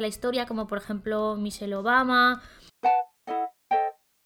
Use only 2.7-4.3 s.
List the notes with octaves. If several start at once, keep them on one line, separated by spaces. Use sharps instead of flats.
B4 F#5 A5
E4 A4 D#5 F#5
A4 C5 D#5 G5